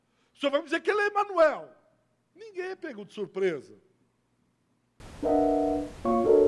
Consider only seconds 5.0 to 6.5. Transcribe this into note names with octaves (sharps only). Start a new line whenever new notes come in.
D4 A#4 B4 D#5 E5 F#5
A#3 F4 C#5 F5 C#6
D4 F#4 A4 A#4 C#5 D#5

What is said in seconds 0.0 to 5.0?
O senhor vai me dizer que ele é Emanuel. Ninguém é pego de surpresa.